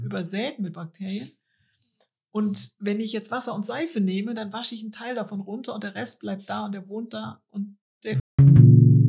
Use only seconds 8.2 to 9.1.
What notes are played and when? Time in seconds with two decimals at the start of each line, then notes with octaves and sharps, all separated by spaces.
8.39 C#3
8.47 E3
8.56 A#2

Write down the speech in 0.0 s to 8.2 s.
übersät mit Bakterien. Und wenn ich jetzt Wasser und Seife nehme, dann wasche ich einen Teil davon runter und der Rest bleibt da und der wohnt da und der mhm.